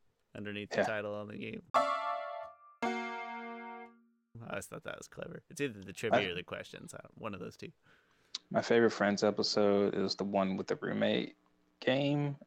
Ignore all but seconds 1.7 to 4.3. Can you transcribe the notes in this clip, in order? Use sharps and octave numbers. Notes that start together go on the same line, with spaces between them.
D5 E5 F5 A5 C#6 D6
A#3 F#4